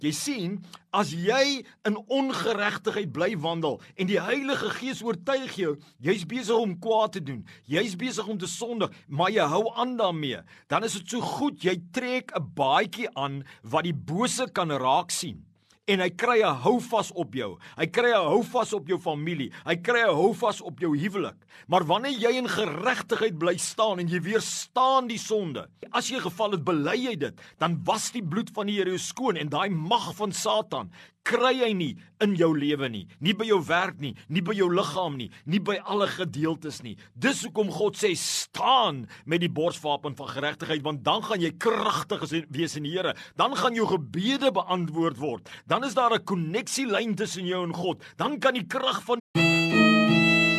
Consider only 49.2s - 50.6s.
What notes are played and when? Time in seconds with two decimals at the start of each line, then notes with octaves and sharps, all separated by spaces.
49.35 E3 E5
49.72 A3 D#4 D#5
50.09 E3 E5